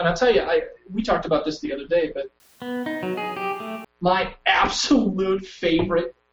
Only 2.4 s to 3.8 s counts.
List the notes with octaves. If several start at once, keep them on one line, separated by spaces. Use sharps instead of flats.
B3
D#4
F#3
G#4
G4
A3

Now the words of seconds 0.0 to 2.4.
And I'll tell you, I we talked about this the other day, but